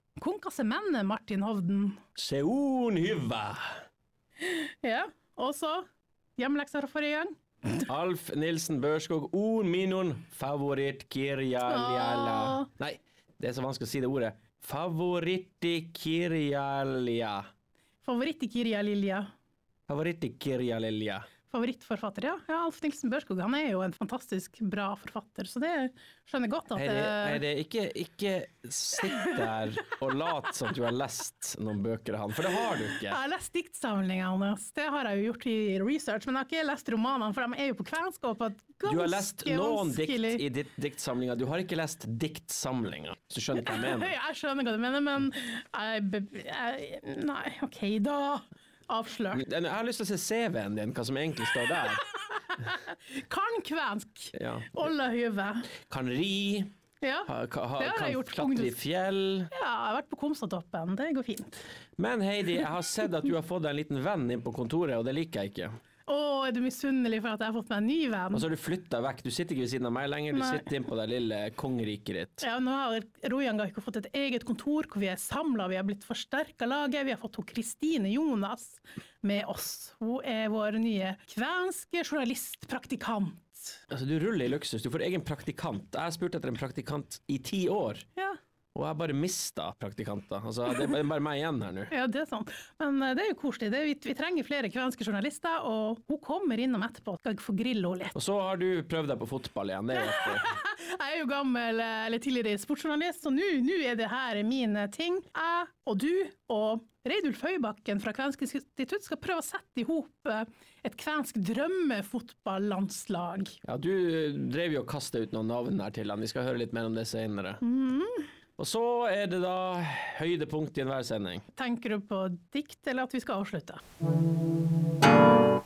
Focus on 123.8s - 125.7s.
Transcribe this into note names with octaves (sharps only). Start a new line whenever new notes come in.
D3 E3
G2 B2 A#3 G#4 A4 D5